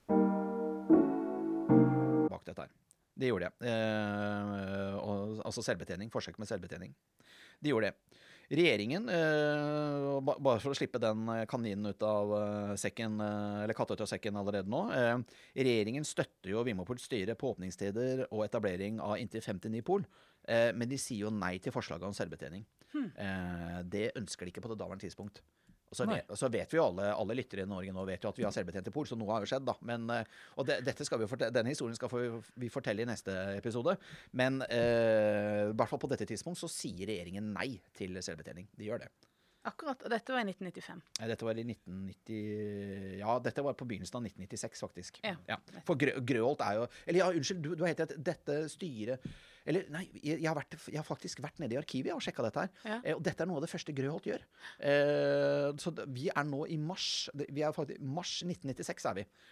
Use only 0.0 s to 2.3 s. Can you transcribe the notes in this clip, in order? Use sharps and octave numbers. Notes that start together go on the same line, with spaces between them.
G3 A#3 D#4
E3 A3 C#4 F#4
C3 D#3 F#3 A#3 D4